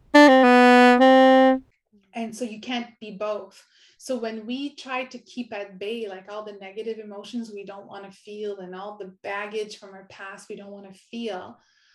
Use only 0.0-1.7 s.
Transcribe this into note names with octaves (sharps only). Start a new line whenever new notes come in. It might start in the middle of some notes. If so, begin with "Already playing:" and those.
D4
C4
B3
C4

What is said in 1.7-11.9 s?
And so you can't be both. So when we try to keep at bay, like all the negative emotions we don't want to feel and all the baggage from our past we don't want to feel,